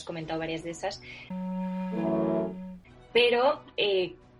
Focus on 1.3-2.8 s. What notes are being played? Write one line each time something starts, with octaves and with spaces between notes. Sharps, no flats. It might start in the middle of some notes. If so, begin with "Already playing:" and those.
Already playing: F#3
F#2 E3 A3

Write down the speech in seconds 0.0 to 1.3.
comentado varias de esas,